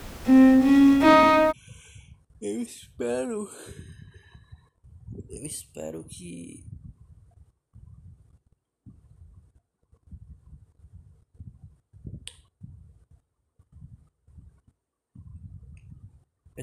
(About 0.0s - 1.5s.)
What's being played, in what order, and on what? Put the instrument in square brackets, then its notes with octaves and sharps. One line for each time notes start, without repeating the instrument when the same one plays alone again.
[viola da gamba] C4
C#4
D#4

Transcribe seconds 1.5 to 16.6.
eu espero eu espero que Eu